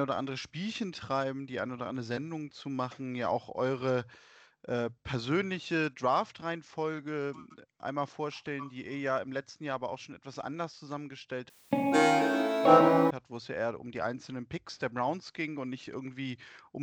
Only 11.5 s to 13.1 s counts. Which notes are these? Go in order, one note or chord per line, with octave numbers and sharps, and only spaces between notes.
C#4
D#3 F4
A3 E4
D#3 E3 C4 C#5
E3 C#4